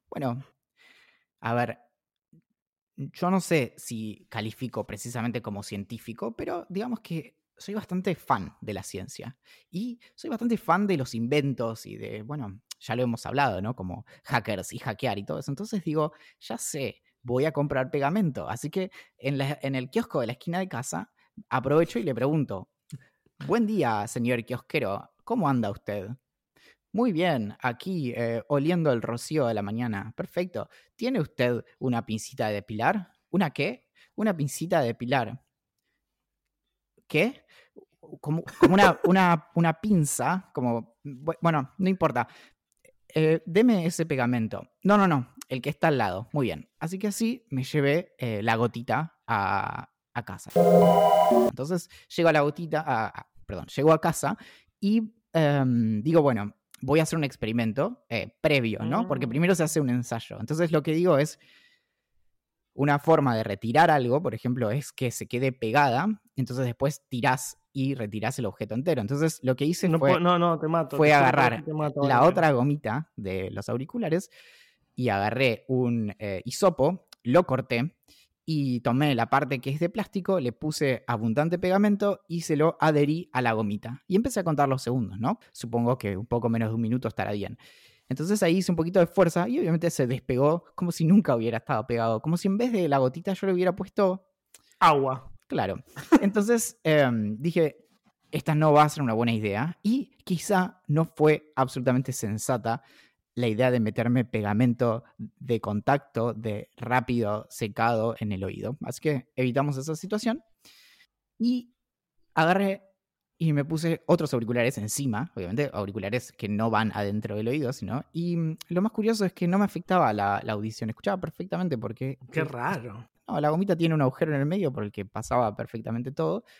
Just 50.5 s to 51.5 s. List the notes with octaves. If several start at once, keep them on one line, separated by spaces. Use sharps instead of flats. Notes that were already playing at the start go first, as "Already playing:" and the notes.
F3 G#4 B4 C5 D#5 F5
D#5 F5 G5 B5
A#3 F#4 D5